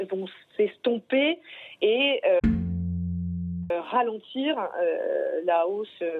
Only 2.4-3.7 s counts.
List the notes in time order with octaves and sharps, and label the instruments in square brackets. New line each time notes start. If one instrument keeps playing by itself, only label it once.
[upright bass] F2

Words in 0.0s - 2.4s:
s'estomper et